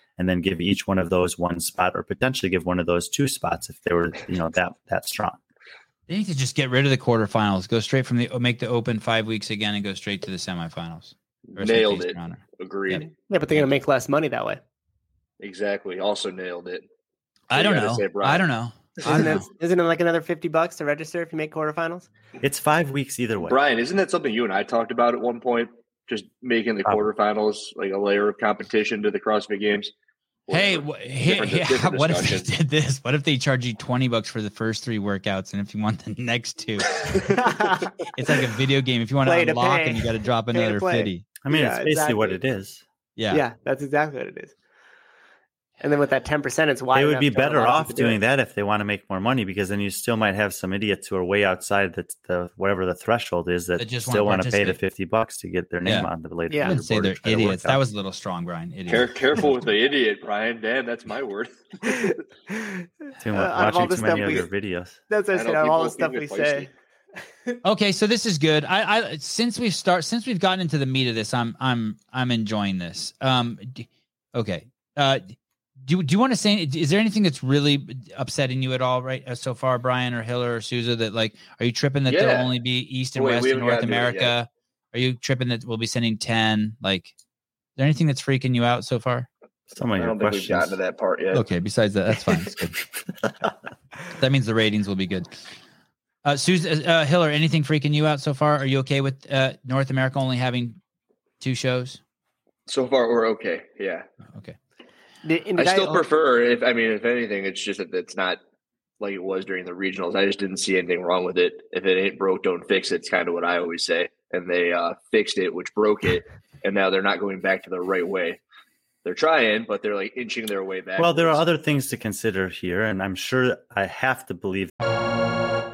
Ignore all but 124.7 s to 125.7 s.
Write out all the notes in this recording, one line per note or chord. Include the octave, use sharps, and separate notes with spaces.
A1 A#2 C#5 F6